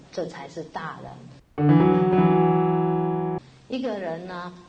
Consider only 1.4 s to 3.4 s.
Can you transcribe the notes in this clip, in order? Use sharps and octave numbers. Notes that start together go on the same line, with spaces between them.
D3
E3
F#3
F#3
E3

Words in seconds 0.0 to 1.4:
这才是大人。